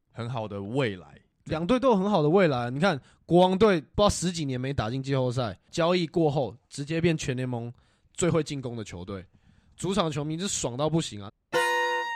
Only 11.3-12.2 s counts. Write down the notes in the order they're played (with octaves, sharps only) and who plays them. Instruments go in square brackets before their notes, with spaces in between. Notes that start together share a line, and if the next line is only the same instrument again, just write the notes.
[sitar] F4 B4 [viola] A#5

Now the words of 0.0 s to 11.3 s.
很好的未来。两队都有很好的未来。你看国王队不知道十几年没打进季后赛，交易过后直接变全联盟最会进攻的球队，主场球迷是爽到不行啊！